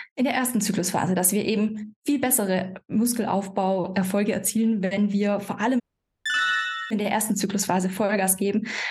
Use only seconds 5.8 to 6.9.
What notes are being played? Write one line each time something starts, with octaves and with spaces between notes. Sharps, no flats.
E6 F#6 A6 A#6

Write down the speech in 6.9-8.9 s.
in der ersten Zyklusphase Vollgas geben